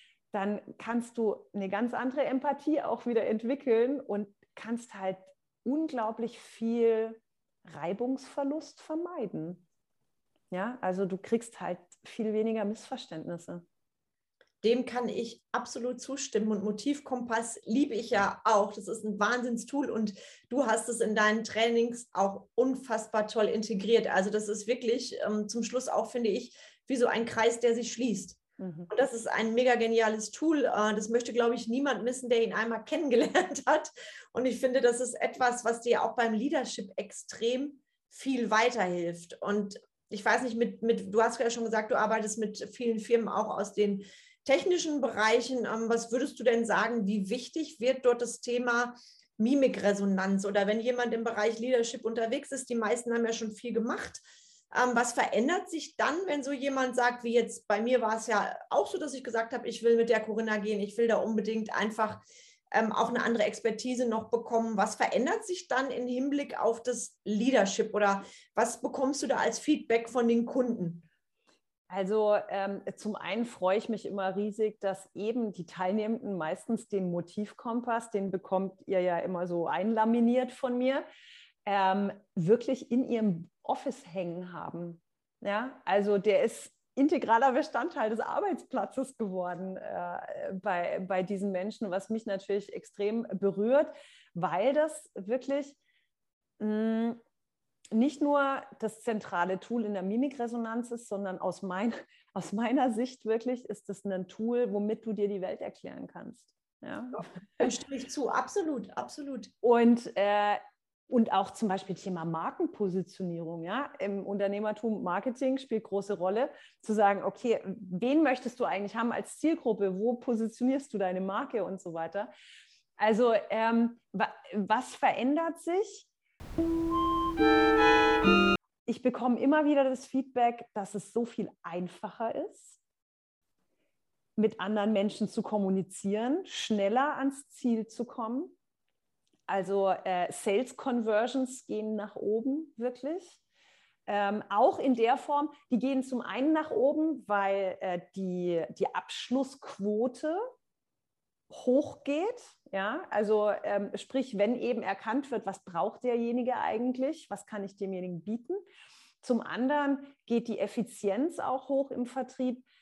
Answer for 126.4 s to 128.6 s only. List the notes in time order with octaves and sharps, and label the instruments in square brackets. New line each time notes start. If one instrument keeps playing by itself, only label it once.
[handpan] E4
[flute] C6
[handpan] D#4 [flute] A4 [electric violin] G5
[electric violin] B4 G#5
[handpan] G3 B3 F4 [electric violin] D#6 F6